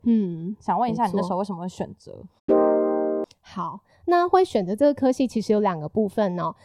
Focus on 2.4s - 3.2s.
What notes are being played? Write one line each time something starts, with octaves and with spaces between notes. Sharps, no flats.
A#3 D#4 G4 A#4 C5 D#5